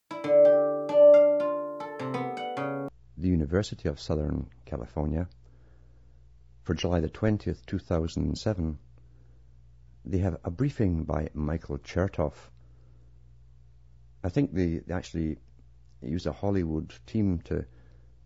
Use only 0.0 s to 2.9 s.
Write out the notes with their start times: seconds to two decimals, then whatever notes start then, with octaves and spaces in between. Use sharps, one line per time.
0.11 E4
0.24 D3
0.45 G4
0.89 D4
1.14 F5
1.40 F4
1.80 A4
1.99 C3
2.14 B3
2.37 F#5
2.57 C#3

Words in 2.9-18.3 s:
the University of Southern California for July the 20th, 2007, they have a briefing by Michael Chertoff. I think they, they actually used a Hollywood team to